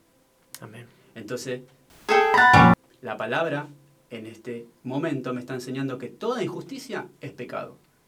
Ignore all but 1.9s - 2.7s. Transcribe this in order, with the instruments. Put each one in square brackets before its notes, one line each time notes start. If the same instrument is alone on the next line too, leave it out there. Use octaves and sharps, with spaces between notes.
[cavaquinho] G#4 A4 G5
[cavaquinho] F#5 A#5 [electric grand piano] B5 A6
[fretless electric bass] F2 A#2 [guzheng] G3 C#4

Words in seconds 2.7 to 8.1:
la palabra en este momento me está enseñando que toda injusticia es pecado.